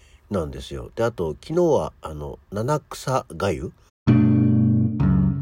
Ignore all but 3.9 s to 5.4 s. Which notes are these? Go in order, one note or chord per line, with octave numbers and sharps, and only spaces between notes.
G2 B2 A3 D4
C#2 F#2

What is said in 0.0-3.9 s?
なんですよ。で、あと昨日はあの、七草がゆ